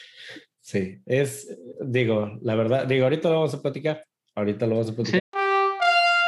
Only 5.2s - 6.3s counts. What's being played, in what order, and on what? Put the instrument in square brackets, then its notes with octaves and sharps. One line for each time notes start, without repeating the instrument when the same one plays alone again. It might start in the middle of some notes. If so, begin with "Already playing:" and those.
[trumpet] G4
F5